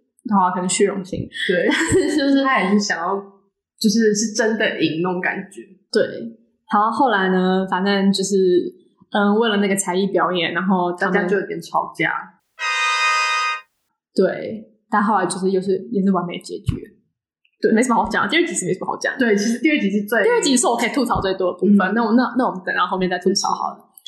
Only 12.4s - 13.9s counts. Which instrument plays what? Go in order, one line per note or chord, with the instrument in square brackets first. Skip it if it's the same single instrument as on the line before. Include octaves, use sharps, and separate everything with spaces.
[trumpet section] G#3 B4 C5 D#5 A#5 D#6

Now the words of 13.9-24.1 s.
对，但后来就是又是也是完美解决，对，没什么好讲。第二集是没什么好讲，对，其实第二集是最第二集是我可以吐槽最多的部分。嗯那我那那我们等到后面再吐槽好了。